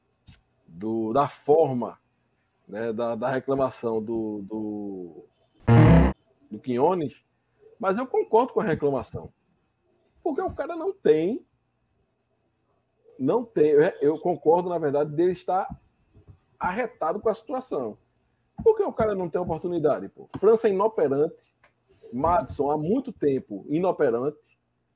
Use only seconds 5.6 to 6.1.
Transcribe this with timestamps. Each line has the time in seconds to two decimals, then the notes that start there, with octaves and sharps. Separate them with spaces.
5.68 A#2
5.77 D#3
5.86 C2 E3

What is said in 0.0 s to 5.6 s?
do da forma né, da, da reclamação do, do